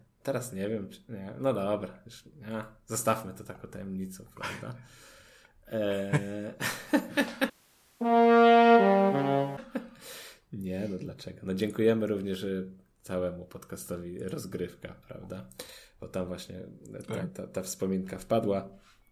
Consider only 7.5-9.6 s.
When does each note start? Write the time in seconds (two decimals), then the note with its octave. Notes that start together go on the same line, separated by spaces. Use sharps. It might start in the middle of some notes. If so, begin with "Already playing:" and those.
8.02 A#3
8.79 G3
9.12 C#3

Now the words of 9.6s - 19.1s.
Nie, no dlaczego? No dziękujemy również całemu podcastowi Rozgrywka, prawda? Bo tam właśnie ta, Tak. ta, ta wspominka wpadła.